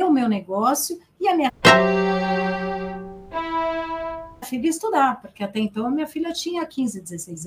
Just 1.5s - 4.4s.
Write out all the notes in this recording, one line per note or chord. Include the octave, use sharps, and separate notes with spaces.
F#3 G4 C5 E5 A#5
E4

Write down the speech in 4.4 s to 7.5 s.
filha estudar, porque até então a minha filha tinha 15, 16